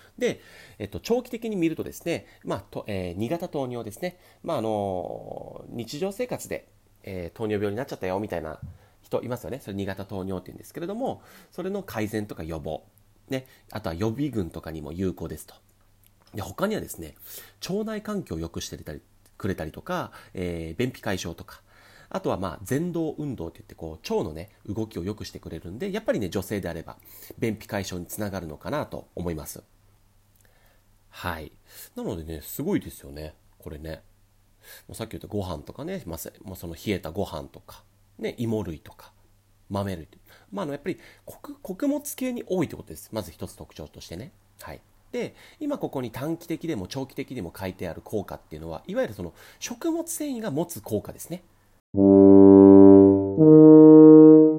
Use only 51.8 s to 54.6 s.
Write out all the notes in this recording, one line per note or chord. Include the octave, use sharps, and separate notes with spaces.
G2
D#3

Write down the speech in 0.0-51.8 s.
で、えっと、長期的に見るとですね、まあとえー2型糖尿ですね、まああの日常生活で、えー糖尿病になっちゃったよみたいな 人いますよね、それ2型糖尿って言うんですけれども、それの改善とか予防、ね、あとは予備軍とかにも有効ですと。で他にはですね、腸内環境を良くしてくれたりとか、えー便秘解消とか、あとはまあ前動運動って言ってこう腸のね動きを良くしてくれるんでやっぱりね女性であれば便秘解消につながるのかなと思います。はい。なのでねすごいですよね。これね。もうさっき言ったご飯とかね、まあ、もうその冷えたご飯とか、ね、芋類とか豆類まあ、あのやっぱり穀物系に多いってことです。まず一つ特徴としてね。はい。で今ここに短期的でも長期的でも書いてある効果っていうのはいわゆるその食物繊維が持つ効果ですね。